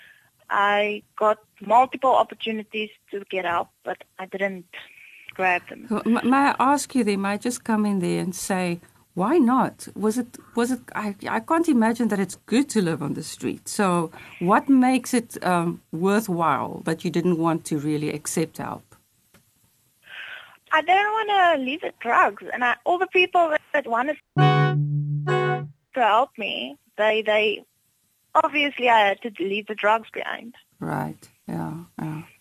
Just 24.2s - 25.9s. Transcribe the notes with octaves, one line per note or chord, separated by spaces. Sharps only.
D3 G#3 B3 F#4
G#3 B3 F#4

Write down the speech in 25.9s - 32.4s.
to help me, they they obviously I had to leave the drugs behind. Right, yeah, yeah.